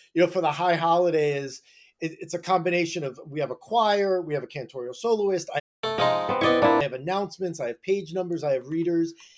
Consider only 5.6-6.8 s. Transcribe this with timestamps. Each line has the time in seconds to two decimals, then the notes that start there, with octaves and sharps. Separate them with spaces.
5.84 A3
5.98 F3 G#3 D#4 D#5
6.29 B3 C4
6.41 B3 E4 D5 D#5 C#6
6.62 A#2 D4 E4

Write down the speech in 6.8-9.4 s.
have announcements, I have page numbers, I have readers,